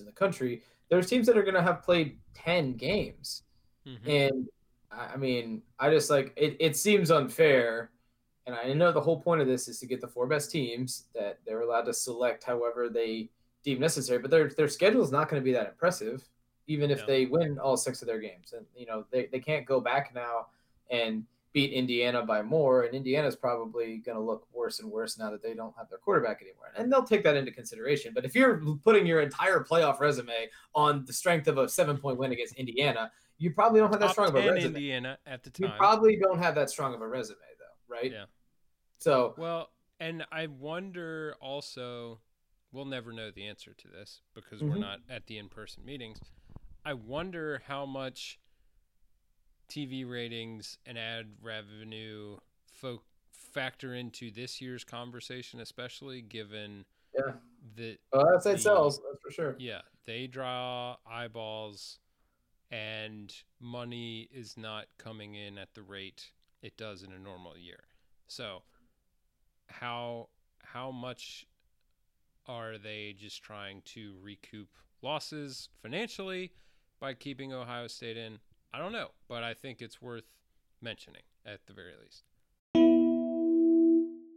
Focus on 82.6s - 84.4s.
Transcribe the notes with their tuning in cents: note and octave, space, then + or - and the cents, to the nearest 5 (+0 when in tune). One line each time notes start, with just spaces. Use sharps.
B3 +0 E4 +0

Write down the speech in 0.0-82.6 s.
in the country, there's teams that are going to have played 10 games. Mhm. And I I mean, I just like it, it seems unfair. And I know the whole point of this is to get the four best teams that they're allowed to select however they deem necessary, but their their schedule is not going to be that impressive, even if they win all six of their games. And you know, they, they can't go back now and beat Indiana by more, and Indiana's probably going to look worse and worse now that they don't have their quarterback anymore. And they'll take that into consideration. But if you're putting your entire playoff resume on the strength of a seven point win against Indiana, you probably don't have that strong of a 10 resume. Indiana at the time. You probably don't have that strong of a resume, though, right? Yeah. So Well, and I wonder also, we'll never know the answer to this because Mhm. we're not at the in person meetings. I wonder how much TV ratings and ad revenue fo- factor into this year's conversation, especially given yeah, that, well, that's The- sells. That's for sure. yeah, they draw eyeballs and money is not coming in at the rate it does in a normal year. So, how how much are they just trying to recoup losses financially by keeping Ohio State in? I don't know, but I think it's worth mentioning at the very least.